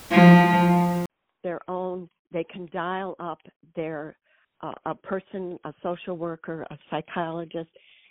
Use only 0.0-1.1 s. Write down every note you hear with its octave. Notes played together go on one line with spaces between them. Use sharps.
F3